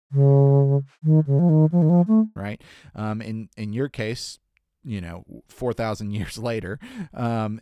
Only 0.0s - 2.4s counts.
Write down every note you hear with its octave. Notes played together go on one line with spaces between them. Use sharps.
C#3
D#3
C#3
F3
D#3
F3
D#3
F3
A3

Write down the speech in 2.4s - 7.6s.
right? Um, in in your case, you know, 4,000 years later. Um,